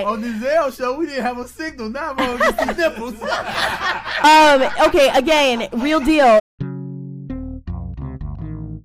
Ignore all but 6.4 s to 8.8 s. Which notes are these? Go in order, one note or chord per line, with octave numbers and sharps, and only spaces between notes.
C#3 F#3
D#1 C4
B1 F2
C#2 C3
G1 D2
A1 D#3